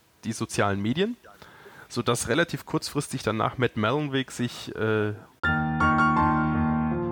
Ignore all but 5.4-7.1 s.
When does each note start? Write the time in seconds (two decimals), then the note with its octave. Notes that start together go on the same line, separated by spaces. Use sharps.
5.43 D#2 D#3 F6 A6
5.80 D#2 D#3 C#6 F6
5.98 C#6 F6
6.16 D#2 D#3 A5 C6
6.54 D#2 D#3
6.91 A#2 F3